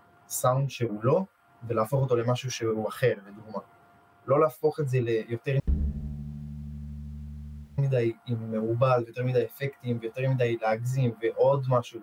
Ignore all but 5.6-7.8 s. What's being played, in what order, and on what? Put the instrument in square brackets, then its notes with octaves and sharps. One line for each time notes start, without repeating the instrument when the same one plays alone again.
[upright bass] D2 G#3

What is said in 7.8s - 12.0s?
מדי עם מעובל, ויותר מדי אפקטים, ויותר מדי להגזים, ועוד משהו,